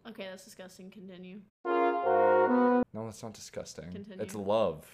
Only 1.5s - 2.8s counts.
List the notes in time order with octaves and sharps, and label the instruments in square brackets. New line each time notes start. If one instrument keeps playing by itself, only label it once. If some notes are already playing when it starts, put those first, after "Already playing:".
[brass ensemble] C#4 F4 G#4 A#4 F5
G#2 F#4 A#4 C5
B3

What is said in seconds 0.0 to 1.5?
Okay, that's disgusting. Continue.